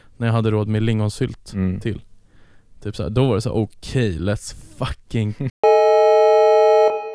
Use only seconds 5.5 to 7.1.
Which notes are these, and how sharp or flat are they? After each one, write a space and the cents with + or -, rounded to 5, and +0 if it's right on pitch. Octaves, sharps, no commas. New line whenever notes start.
A4 -5 D#5 +15 G#5 +0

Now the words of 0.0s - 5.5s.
när jag hade råd med lingonsylt Mm. till. Typ så här, då var det så okej, let's fucking